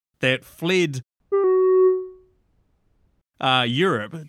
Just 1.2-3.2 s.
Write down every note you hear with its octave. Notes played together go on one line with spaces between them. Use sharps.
G4
F#4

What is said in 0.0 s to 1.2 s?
that fled